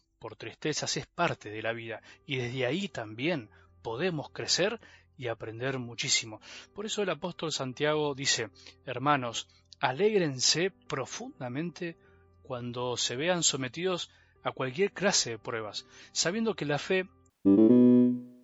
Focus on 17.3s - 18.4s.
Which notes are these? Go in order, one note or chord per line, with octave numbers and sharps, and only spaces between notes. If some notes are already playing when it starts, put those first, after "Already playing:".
G2
A2
B2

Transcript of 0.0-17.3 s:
por tristezas, es parte de la vida y desde ahí también podemos crecer y aprender muchísimo. Por eso el apóstol Santiago dice, hermanos, alégrense profundamente cuando se vean sometidos a cualquier clase de pruebas, sabiendo que la fe